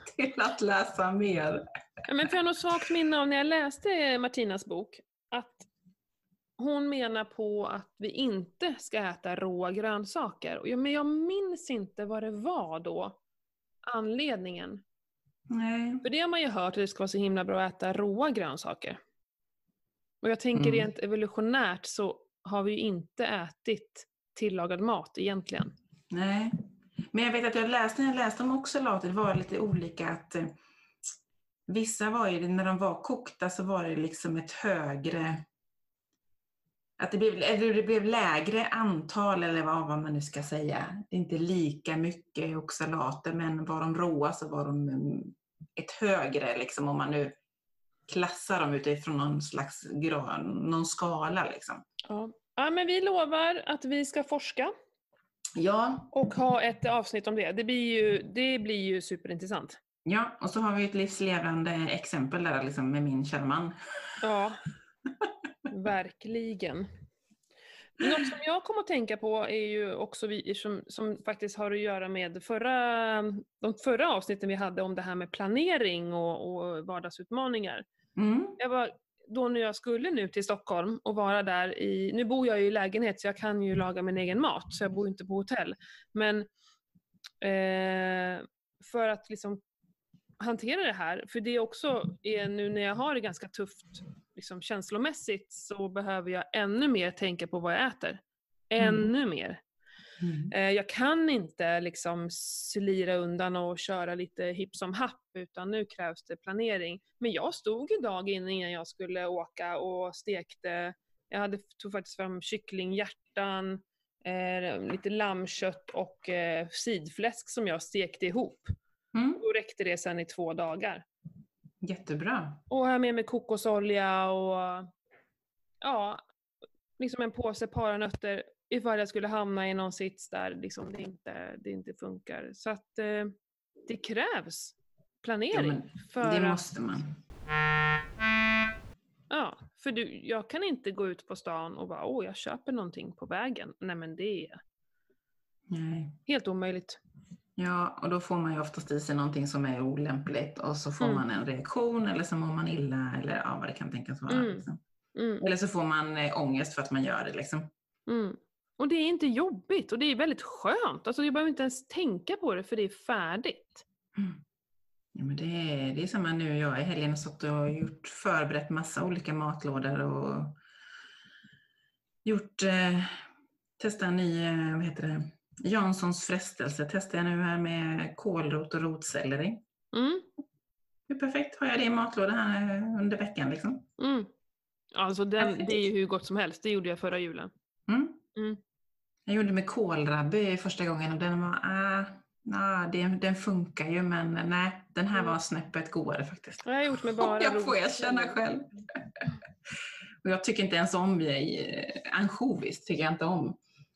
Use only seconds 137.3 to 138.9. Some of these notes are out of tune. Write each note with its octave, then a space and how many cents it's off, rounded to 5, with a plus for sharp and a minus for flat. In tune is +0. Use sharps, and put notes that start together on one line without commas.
D#3 -35
A3 +5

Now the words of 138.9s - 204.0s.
Ja, för du, jag kan inte gå ut på stan och bara åh, jag köper någonting på vägen. Nej men det är Nej. helt omöjligt. Ja, och då får man ju oftast i sig någonting som är olämpligt och så får Mm. man en reaktion eller så mår man illa eller ja, vad det kan tänkas vara. Mm. Liksom. Mm, Eller så får man eh, ångest för att man gör det. Liksom. Mm. Och det är inte jobbigt och det är väldigt skönt. Alltså jag behöver inte ens tänka på det för det är färdigt. Mm. Ja, men det, är, det är samma nu. Jag i helgen har stått och gjort, förberett massa olika matlådor och gjort, eh, testat en ny, eh, vad heter det, Janssons frestelse testar jag nu här med kålrot och rotselleri. Mm, Det är perfekt. Har jag det i matlådan här eh, under veckan liksom. mm. Alltså den, det är ju hur gott som helst. Det gjorde jag förra julen. Mm. Jag gjorde med kålrabbi första gången och den var, ah, ah, den, den funkar ju men nej, den här var snäppet godare faktiskt. Jag har gjort med bara jag får erkänna själv. och jag tycker inte ens om eh, ansjovis, tycker jag inte om.